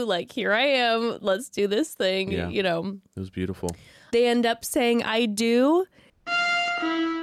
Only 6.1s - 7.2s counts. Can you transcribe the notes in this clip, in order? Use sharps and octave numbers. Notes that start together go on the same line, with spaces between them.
F5
E4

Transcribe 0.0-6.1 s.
Like, here I am. Let's do this thing. Yeah. You know, It was beautiful. they end up saying, I do.